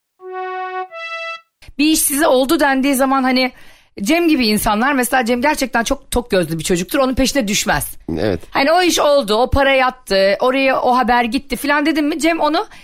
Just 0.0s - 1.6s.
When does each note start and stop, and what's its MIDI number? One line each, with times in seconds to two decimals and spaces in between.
0.21 0.82 66
0.90 1.35 76